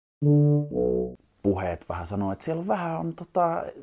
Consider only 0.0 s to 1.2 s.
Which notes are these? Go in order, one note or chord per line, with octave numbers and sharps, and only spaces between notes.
D3
B1